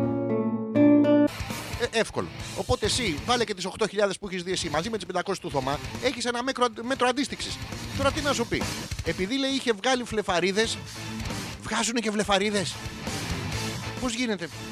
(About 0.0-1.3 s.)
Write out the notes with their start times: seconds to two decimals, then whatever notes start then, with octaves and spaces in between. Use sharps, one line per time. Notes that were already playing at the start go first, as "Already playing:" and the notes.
Already playing: A#2 C#4
0.30 A3
0.75 A#2 D4
1.04 D4